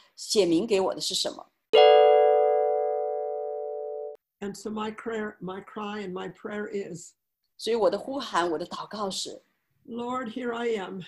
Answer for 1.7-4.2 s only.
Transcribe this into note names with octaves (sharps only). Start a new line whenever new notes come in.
A4 B4 D5 F#5